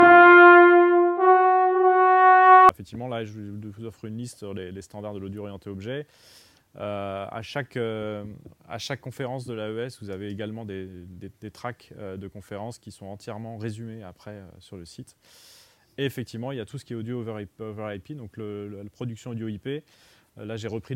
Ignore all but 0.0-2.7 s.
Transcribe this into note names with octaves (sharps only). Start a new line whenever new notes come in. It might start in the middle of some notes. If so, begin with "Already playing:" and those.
Already playing: F4
F#4
F#4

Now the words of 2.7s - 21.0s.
effectivement, là, je vous offre une liste sur les, standards de l'audio orienté objet. Euh, à, chaque, euh, à chaque conférence de l'AES, vous avez également des, des, tracks de conférences qui sont entièrement résumés après sur le site. Et effectivement, il y a tout ce qui est audio over IP, donc la production audio IP. Euh, là, j'ai repris